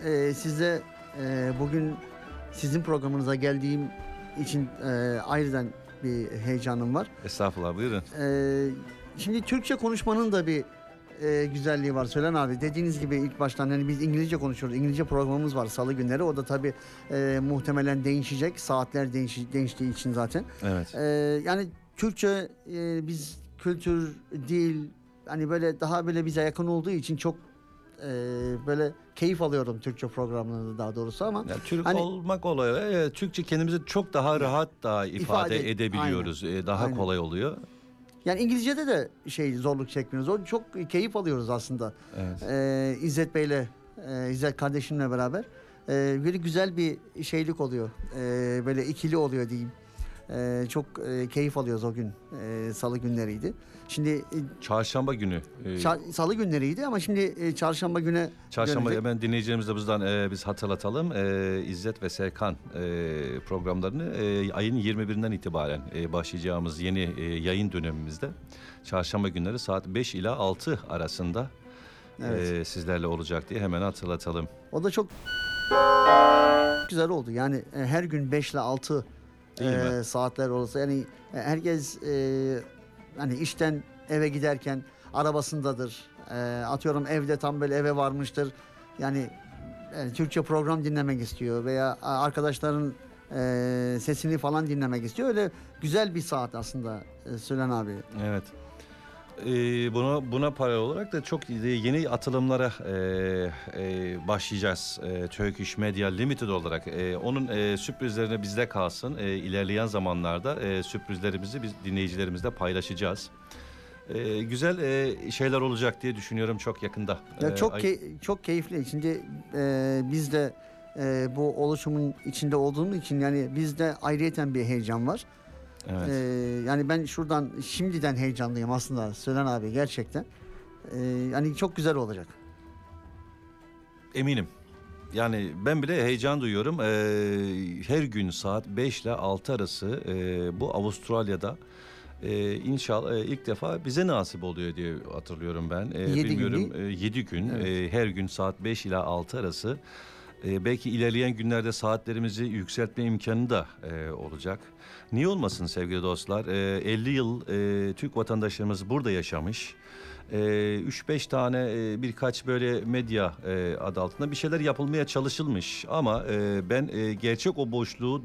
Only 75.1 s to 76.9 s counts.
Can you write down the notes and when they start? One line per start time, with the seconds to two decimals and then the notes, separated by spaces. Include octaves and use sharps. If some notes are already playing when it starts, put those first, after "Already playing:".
75.26 F#6
75.71 C4 G#4 C#5
76.06 D3 D#5 F5 G#5